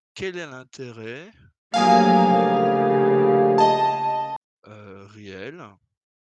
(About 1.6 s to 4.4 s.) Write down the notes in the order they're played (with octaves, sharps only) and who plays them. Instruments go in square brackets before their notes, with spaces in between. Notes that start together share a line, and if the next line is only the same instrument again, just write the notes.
[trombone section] A#1 A3 G4 [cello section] F#3 A#3 [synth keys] F5 G#5 D#6
[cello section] C#3
[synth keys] D#5 A5